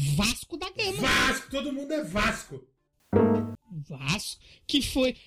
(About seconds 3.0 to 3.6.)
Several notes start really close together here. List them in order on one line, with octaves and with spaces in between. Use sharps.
G#2 A#3 A3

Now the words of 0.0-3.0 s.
Vasco da Gama. Vasco! Todo mundo é Vasco!